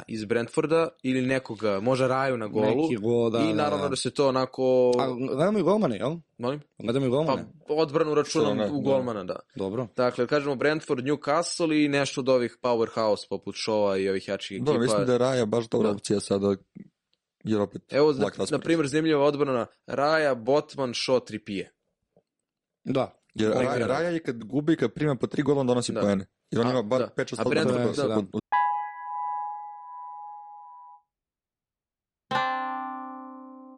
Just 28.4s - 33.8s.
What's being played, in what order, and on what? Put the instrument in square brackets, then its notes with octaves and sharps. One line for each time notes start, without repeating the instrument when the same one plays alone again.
[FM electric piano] G#5 B5
[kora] C4 D4